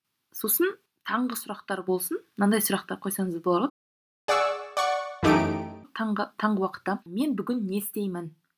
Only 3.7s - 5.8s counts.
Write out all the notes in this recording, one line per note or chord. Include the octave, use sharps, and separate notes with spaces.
G#4 D5 F#5 C#6 E6
D5 F#5 C#6
F#2 E3 A3 D#4 G4 D7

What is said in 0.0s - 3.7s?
Сосын таңғы сұрақтар болсын. Мынандай сұрақтар қойсаңыз болады.